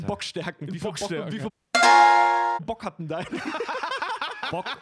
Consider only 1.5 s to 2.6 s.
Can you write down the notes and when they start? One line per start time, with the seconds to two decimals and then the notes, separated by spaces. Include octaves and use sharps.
1.75 F5
1.83 F4 A#4 C#5 G#5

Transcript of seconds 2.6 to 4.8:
Bock hatten dein? Bock,